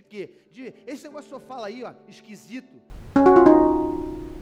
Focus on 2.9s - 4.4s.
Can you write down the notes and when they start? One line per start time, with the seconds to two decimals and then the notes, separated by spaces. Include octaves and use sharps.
3.16 C#4
3.26 F#4
3.36 F4
3.46 D#4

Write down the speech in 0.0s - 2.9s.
quê? De, esse negócio senhor fala aí, ó, esquisito.